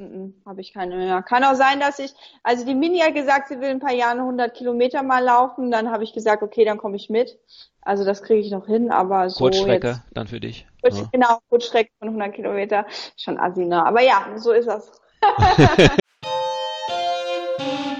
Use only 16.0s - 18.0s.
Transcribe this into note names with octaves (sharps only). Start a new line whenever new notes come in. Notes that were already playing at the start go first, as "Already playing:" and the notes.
C5 D#5 A5
F4 C5 F5
C#4 D4 G#5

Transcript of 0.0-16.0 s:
habe ich keine mehr. Kann auch sein, dass ich, also die Mini hat gesagt, sie will ein paar Jahren 100 Kilometer mal laufen. Dann habe ich gesagt, okay, dann komme ich mit. Also das kriege ich noch hin, aber so Kurzstrecke jetzt, dann für dich. Kurz, ja. Genau, Kurzstrecke von 100 Kilometer. Schon Asina. Aber ja, so ist das.